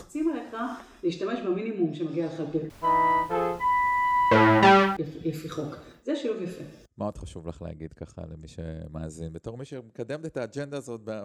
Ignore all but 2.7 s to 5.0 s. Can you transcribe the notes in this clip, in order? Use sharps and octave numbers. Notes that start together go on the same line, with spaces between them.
E3 D#4 B5
F3 G#4 A4
B5
A2
G3